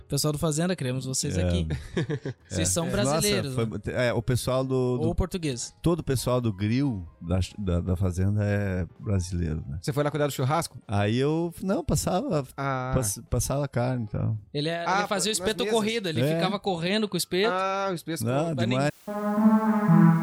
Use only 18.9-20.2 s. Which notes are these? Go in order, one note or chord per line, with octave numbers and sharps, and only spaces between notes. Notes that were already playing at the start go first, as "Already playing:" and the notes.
G#3
A3
G#3
E3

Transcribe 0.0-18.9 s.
Pessoal do Fazenda, queremos vocês É. aqui. Vocês são brasileiros, Nossa, né? foi- é, o pessoal do, do Ou português. todo o pessoal do grill da, da, da fazenda é brasileiro, né? Você foi lá cuidar do churrasco? Aí eu, não, passava, Ah. pass- passava carne e tal. Ele, é- Ah, ele fazia o espeto mesas. corrido, ele É. ficava correndo com o espeto Ah, o espeto Não, pra demais.